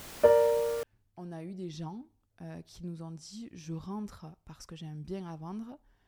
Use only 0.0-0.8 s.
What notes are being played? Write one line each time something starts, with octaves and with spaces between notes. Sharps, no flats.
A#4 D5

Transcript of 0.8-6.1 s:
on a eu des gens euh, qui nous ont dit je rentre parce que j'ai un bien à vendre,